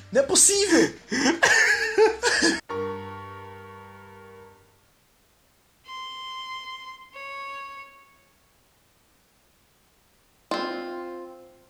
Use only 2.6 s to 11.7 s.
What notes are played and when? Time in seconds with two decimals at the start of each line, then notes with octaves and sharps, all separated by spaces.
2.69 G2 A#4 C#6
5.86 C6
7.15 C#5
10.51 C4 F4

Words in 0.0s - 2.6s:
Não é possível!